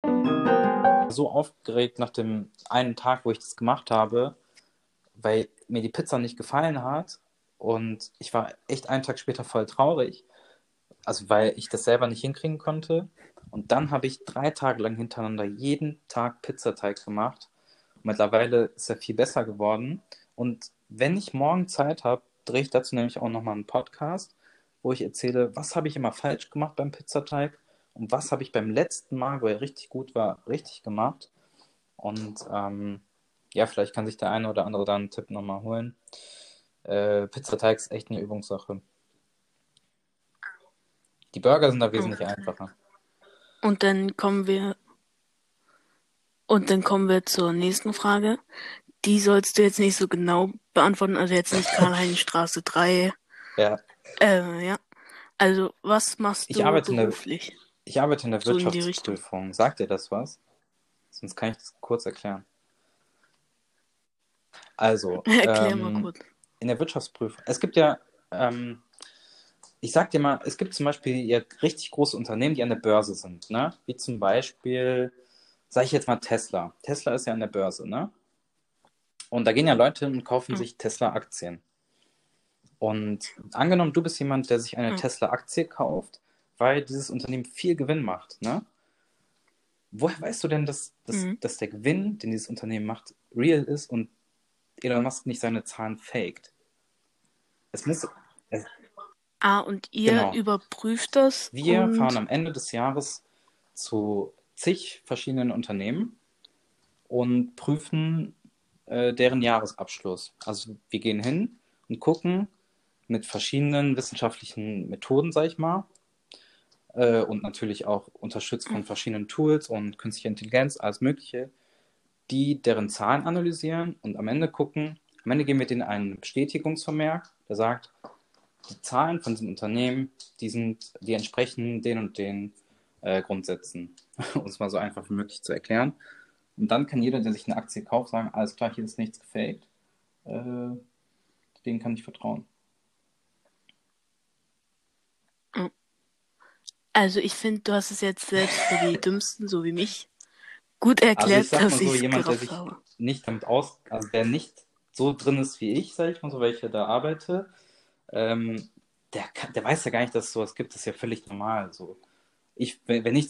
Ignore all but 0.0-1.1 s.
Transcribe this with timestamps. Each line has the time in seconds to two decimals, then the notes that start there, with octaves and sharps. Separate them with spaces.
0.04 B3 D4
0.24 C3 D#3 D#6 G#6 E7
0.45 A#3 B3 F#4 A#4 C5 G5
0.63 G#3
0.84 C#5 G5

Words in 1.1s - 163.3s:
so aufgeregt nach dem einen Tag, wo ich das gemacht habe, weil mir die Pizza nicht gefallen hat. Und ich war echt einen Tag später voll traurig. Also weil ich das selber nicht hinkriegen konnte. Und dann habe ich drei Tage lang hintereinander jeden Tag Pizzateig gemacht. Mittlerweile ist er viel besser geworden. Und wenn ich morgen Zeit habe, drehe ich dazu nämlich auch nochmal einen Podcast, wo ich erzähle, was habe ich immer falsch gemacht beim Pizzateig und was habe ich beim letzten Mal, wo er richtig gut war, richtig gemacht. Und ähm, ja, vielleicht kann sich der eine oder andere da einen Tipp nochmal holen. Äh, Pizzateig ist echt eine Übungssache. Die Burger sind da wesentlich einfacher. Und dann kommen wir und dann kommen wir zur nächsten Frage. Die sollst du jetzt nicht so genau beantworten, also jetzt nicht Karl-Heinz-Straße 3. Ja, Äh, ja. Also, was machst Ich du arbeite in der- beruflich? ich arbeite in der So in Wirtschaftsprüfung. Sagt dir das was? Sonst kann ich das kurz erklären. Also, Erklär ähm, mal kurz. in der Wirtschaftsprüfung. Es gibt ja, ähm, ich sag dir mal, es gibt zum Beispiel ja richtig große Unternehmen, die an der Börse sind, ne? Wie zum Beispiel, sage ich jetzt mal Tesla. Tesla ist ja an der Börse, ne? Und da gehen ja Leute und kaufen Mhm. sich Tesla-Aktien. Und angenommen, du bist jemand, der sich eine Mhm. Tesla-Aktie kauft, weil dieses Unternehmen viel Gewinn macht, ne? Woher weißt du denn, dass, dass, Mhm. dass der Gewinn, den dieses Unternehmen macht, real ist und Elon Musk nicht seine Zahlen faked? Es muss, es, Ah, und ihr genau. überprüft das wir und fahren am Ende des Jahres zu zig verschiedenen Unternehmen und prüfen äh, deren Jahresabschluss. Also wir gehen hin und gucken mit verschiedenen wissenschaftlichen Methoden, sag ich mal, äh, und natürlich auch unterstützt von verschiedenen Tools und künstlicher Intelligenz, alles Mögliche, die deren Zahlen analysieren und am Ende gucken, am Ende geben wir denen einen Bestätigungsvermerk, der sagt, die Zahlen von diesem Unternehmen, die sind, die entsprechen den und den äh, Grundsätzen, um es mal so einfach wie möglich zu erklären. Und dann kann jeder, der sich eine Aktie kauft, sagen, alles klar, hier ist nichts gefaked. Äh, denen kann ich vertrauen. Also ich finde, du hast es jetzt selbst für die Dümmsten, so wie mich, gut Also erklärt, ich sag dass so, ich jemand, der sich habe. nicht damit aus, also der nicht so drin ist wie ich, sag ich mal so, weil ich ja da arbeite, ähm, der, kann, der weiß ja gar nicht, dass es sowas gibt. Das ist ja völlig normal. So. Ich, wenn, wenn ich